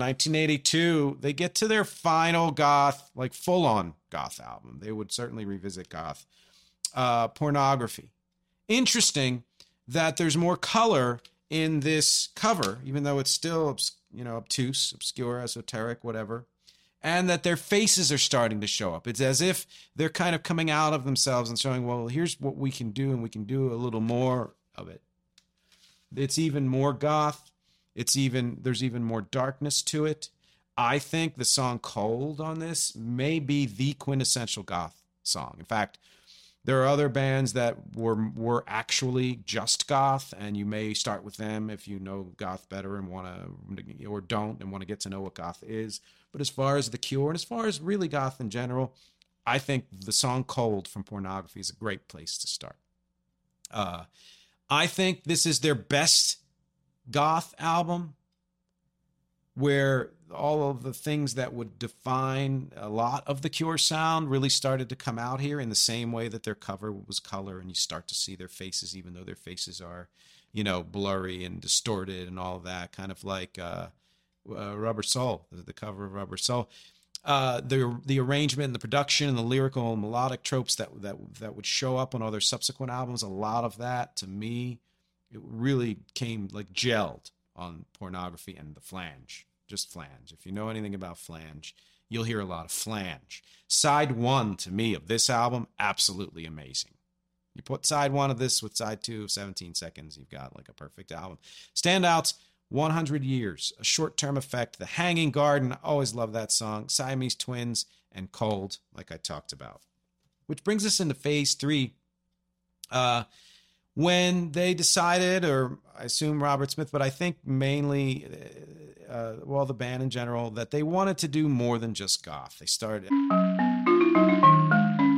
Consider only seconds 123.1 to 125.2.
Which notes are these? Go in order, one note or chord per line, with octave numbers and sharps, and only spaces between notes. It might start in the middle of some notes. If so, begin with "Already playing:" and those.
Already playing: C#4
F#3
B3
D4 F4
E4
F#3 D#4
D4
D#3
G#3
C#4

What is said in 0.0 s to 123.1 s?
1982, they get to their final goth, like full on goth album. They would certainly revisit goth. Uh, pornography. Interesting that there's more color in this cover, even though it's still, you know, obtuse, obscure, esoteric, whatever and that their faces are starting to show up. It's as if they're kind of coming out of themselves and showing, well, here's what we can do, and we can do a little more of it. It's even more goth. It's even there's even more darkness to it. I think the song "Cold" on this may be the quintessential goth song. In fact, there are other bands that were were actually just goth, and you may start with them if you know goth better and want to, or don't and want to get to know what goth is. But as far as the Cure and as far as really goth in general, I think the song "Cold" from Pornography is a great place to start. Uh, I think this is their best goth album, where all of the things that would define a lot of the Cure sound really started to come out here in the same way that their cover was color, and you start to see their faces, even though their faces are, you know, blurry and distorted and all that, kind of like uh, uh, Rubber Soul, the cover of Rubber Soul. Uh, the the arrangement and the production and the lyrical and melodic tropes that that that would show up on all their subsequent albums, a lot of that to me, it really came like gelled on pornography and the flange just flange. If you know anything about flange, you'll hear a lot of flange. Side one to me of this album, absolutely amazing. You put side one of this with side two of 17 seconds, you've got like a perfect album. Standouts 100 Years, A Short Term Effect, The Hanging Garden, I always love that song, Siamese Twins, and Cold, like I talked about. Which brings us into phase three. Uh, when they decided, or I assume Robert Smith, but I think mainly, uh, well, the band in general, that they wanted to do more than just goth. They started.